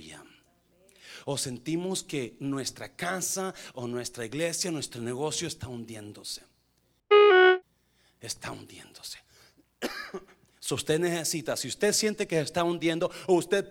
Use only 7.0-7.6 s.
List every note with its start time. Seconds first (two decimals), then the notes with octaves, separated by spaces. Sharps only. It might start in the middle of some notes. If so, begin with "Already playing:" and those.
7.11 G#4
7.31 F#4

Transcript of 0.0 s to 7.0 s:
ya o sentimos que nuestra casa o nuestra iglesia, nuestro negocio está hundiéndose.